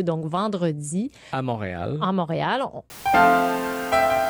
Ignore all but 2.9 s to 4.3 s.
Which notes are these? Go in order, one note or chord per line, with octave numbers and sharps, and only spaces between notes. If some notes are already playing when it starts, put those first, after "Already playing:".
G5
F3 A3 C4 F5 A5
E5 G5
G5